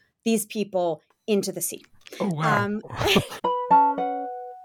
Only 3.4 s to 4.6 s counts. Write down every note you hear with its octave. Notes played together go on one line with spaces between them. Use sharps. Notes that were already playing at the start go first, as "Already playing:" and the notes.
B4 B5
C#4 A5
B4 F#5